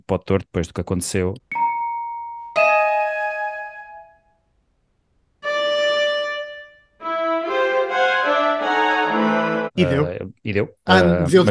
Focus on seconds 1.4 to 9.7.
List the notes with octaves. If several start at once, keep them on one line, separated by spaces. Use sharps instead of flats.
A#5 C#7
D#5 E5 G#5 D#7 E7
D5
E4
F4 G4 G#4 C5
C5 F5 F#5 G#5
D4 D5 E5
D#4 A4 C#5 F#5 G#5 A#5
E3 A3 D4 B4 C5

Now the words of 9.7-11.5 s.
E deu. Uh, e deu. Ah, deu mas depois.